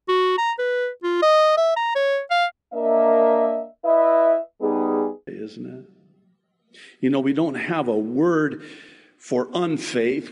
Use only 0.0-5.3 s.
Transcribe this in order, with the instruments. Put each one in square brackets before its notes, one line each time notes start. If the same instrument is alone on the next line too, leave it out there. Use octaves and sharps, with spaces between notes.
[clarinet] F#4
A#5
B4
F4
D#5
E5
A#5
C#5
F5
[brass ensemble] A#3 D4 A#4 D#5 E5
E4 B4 D#5 E5
G3 B3 D#4 G#4